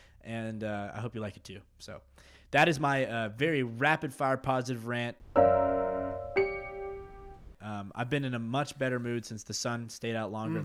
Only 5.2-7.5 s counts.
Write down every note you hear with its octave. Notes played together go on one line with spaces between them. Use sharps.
F#2 A#4 C#5 D5 F5 E6
G4 C#7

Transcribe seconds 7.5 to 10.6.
Um, I've been in a much better mood since the sun stayed out longer and